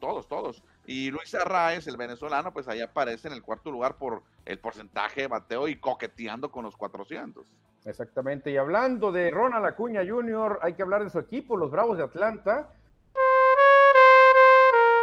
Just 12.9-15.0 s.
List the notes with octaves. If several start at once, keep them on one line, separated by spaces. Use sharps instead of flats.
C5
C#5
C5
C5
A#4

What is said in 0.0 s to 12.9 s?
todos, todos. Y Luis Arraez, el venezolano, pues ahí aparece en el cuarto lugar por el porcentaje de bateo y coqueteando con los 400. Exactamente. Y hablando de Ronald Acuña Jr., hay que hablar de su equipo, los Bravos de Atlanta,